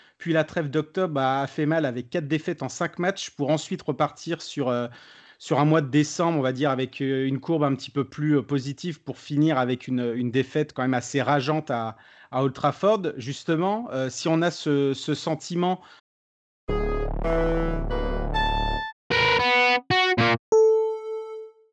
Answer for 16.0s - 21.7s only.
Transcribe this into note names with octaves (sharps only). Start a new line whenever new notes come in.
D1 G#4
E3
B2 A#3 B4
A5
A#4 B4
B3
F#4
A#2 A#3
A4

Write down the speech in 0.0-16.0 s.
Puis la trêve d'octobre a fait mal avec quatre défaites en cinq matchs pour ensuite repartir sur, euh, sur un mois de décembre, on va dire, avec euh, une courbe un petit peu plus euh, positive pour finir avec une, une, défaite quand même assez rageante à, à Old Trafford. Justement, si on a ce, ce, sentiment